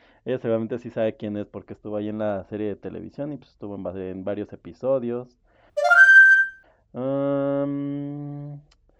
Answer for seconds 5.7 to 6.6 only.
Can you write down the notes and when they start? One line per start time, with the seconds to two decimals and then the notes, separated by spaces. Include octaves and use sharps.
5.77 D5
5.83 F5
5.90 F6
5.96 G6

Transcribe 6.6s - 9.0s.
vamos